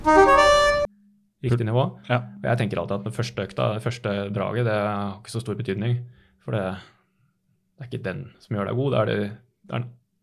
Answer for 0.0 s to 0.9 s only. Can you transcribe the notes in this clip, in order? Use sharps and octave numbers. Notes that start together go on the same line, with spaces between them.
D#4
G4
C#5
D5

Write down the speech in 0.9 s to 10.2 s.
riktig nivå. Ja. Og Jeg tenker alltid at den første økta, det første draget, det har ikke så stor betydning. For det, det er ikke den som gjør deg god, det er, det, det er den